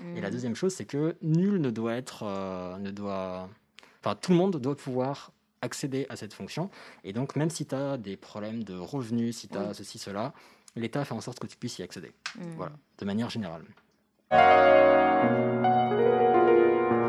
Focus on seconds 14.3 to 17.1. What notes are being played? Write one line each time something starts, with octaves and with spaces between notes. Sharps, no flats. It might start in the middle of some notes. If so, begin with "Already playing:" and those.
Already playing: F#2 D#3 A#3 C#5 D#5 F#5
F5
D#5
F5
B2 A#3
F#5
G#4
A#4
B4
A#4
F4
A#4
A#2